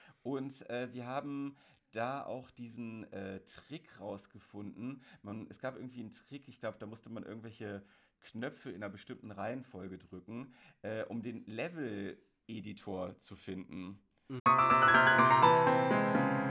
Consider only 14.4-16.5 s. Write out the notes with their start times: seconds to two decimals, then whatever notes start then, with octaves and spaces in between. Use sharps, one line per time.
14.46 C3 C#6 D#6
14.58 D6 E6
14.70 C3 D6 E6
14.82 E6 F#6
14.88 G#6
14.94 C3 F6 G6
15.07 F#6 G#6
15.18 C3 C6 D6
15.30 A#5 C6
15.42 E3 A5 B5
15.67 C4
15.91 G#3
16.15 C#3